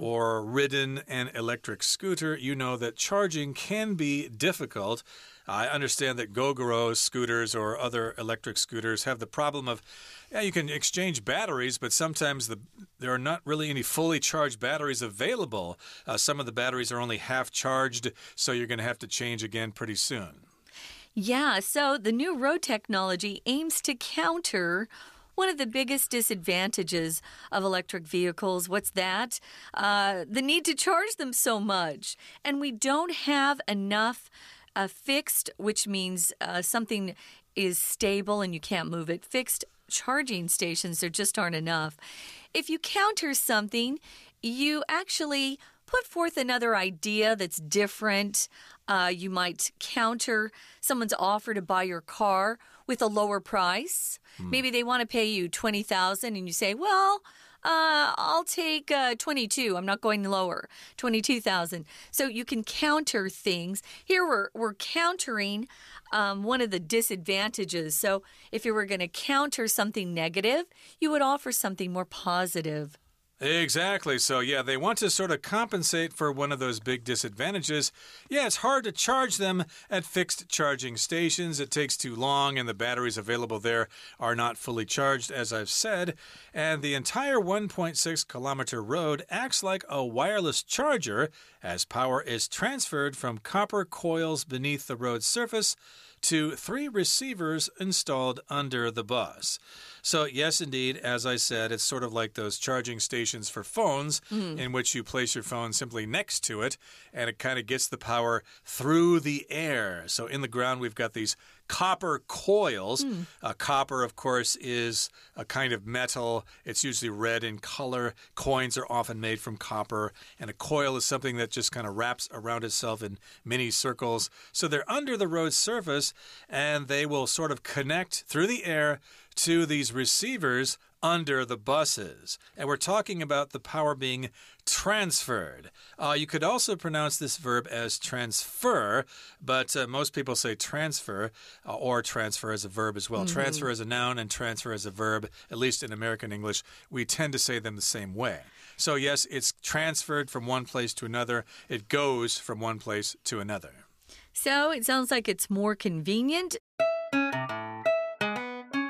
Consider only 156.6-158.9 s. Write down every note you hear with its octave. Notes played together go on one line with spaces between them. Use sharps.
E5
C#4
C3
A2
E5
G#3
B3
C#4